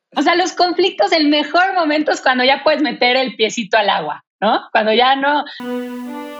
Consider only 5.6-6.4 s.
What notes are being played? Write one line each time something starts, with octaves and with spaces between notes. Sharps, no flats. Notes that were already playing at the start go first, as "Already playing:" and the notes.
Already playing: B3
D4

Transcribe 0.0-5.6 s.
O sea, los conflictos, el mejor momento es cuando ya puedes meter el piecito al agua, ¿no? Cuando ya no,